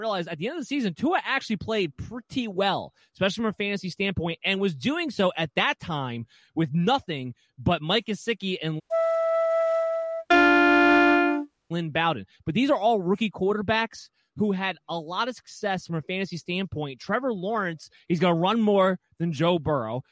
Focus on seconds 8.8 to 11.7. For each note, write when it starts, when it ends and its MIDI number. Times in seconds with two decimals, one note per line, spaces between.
8.91 10.19 76
10.31 11.40 62
10.31 11.35 65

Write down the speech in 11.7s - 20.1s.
Lynn Bowden. But these are all rookie quarterbacks who had a lot of success from a fantasy standpoint. Trevor Lawrence, he's going to run more than Joe Burrow.